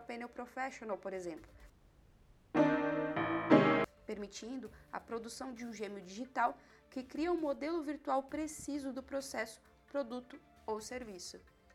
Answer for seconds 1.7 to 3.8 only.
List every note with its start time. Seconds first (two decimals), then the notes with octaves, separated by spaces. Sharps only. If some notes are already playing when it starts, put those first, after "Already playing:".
2.55 D#3 C4 D4 D#4
3.17 A1
3.50 C3 D#3 G#3 C#4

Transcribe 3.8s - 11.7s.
permitindo a produção de um gêmeo digital que cria um modelo virtual preciso do processo, produto ou serviço.